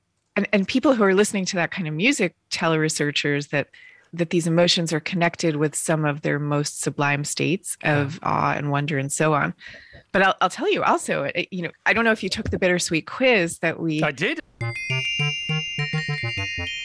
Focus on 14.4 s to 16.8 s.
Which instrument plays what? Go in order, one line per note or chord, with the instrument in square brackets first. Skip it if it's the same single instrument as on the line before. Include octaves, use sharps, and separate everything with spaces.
[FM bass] A#2 [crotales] C7
[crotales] C7 D#7
[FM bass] C3 [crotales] D7 F7
[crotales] D7 F7
[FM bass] D3 [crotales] D7 F7
[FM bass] D#3 [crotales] D7 F7
[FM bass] D3 [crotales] A#6 D7
[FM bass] D#3 [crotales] C7
[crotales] A#6
[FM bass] D3
[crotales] A#6
C7
[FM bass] A#2
[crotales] F7
[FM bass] G2 [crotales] C7 D#7
[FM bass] F2
[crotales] D#7 G7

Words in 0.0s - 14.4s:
and and people who are listening to that kind of music tell researchers that that these emotions are connected with some of their most sublime states of awe and wonder and so on. But I'll, I'll tell you also, it, you know, I don't know if you took the bittersweet quiz that we. I did.